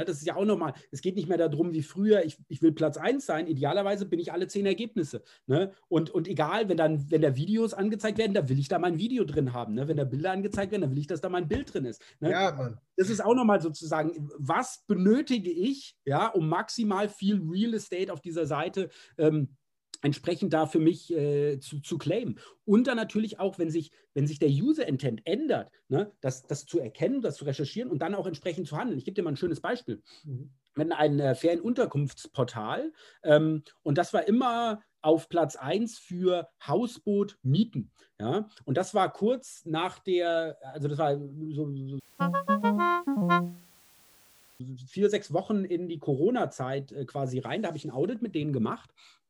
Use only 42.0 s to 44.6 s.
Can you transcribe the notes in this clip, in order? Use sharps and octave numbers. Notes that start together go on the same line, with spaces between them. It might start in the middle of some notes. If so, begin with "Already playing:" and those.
F3 C#4
C#5
G#3 C#5
G#3 A#4
F4
C#4
G#3
F3
F4